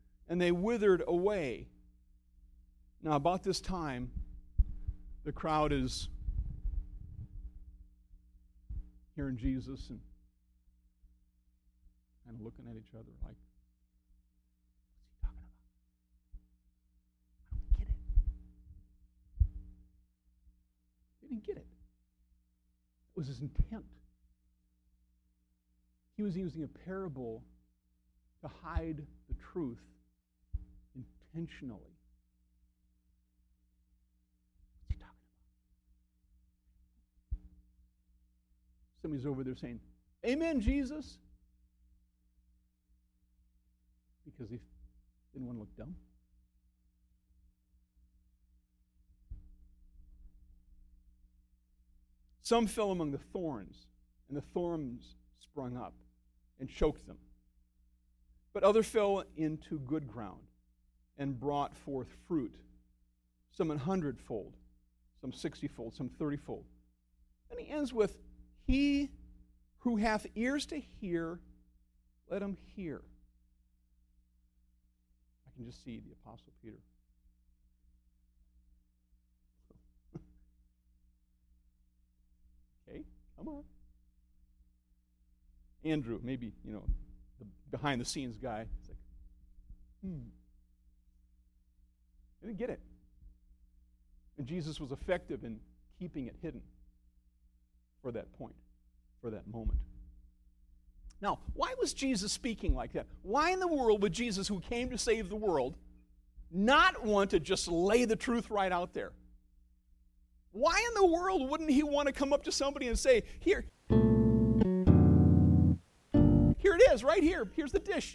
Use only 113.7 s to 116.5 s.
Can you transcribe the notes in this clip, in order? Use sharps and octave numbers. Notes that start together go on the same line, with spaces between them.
C2 A#2 A3
F#3 A3
F2 G#2 B2 D3
G1 D#2 A#2 D4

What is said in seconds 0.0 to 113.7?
and they withered away. Now, about this time, the crowd is hearing Jesus and kind of looking at each other like, what's He talking about? I don't get it. They didn't get it. It was his intent. He was using a parable to hide the truth intentionally. What's he talking about? Somebody's over there saying, Amen, Jesus. Because he didn't want to look dumb. Some fell among the thorns, and the thorns sprung up and choked them. But other fell into good ground and brought forth fruit, some an hundredfold, some sixtyfold, some thirtyfold. And he ends with, He who hath ears to hear, let him hear. I can just see the Apostle Peter. Okay, come on. Andrew, maybe, you know, the behind the scenes guy. It's like, hmm. They didn't get it. And Jesus was effective in keeping it hidden for that point, for that moment. Now, why was Jesus speaking like that? Why in the world would Jesus, who came to save the world, not want to just lay the truth right out there? Why in the world wouldn't he want to come up to somebody and say, Here,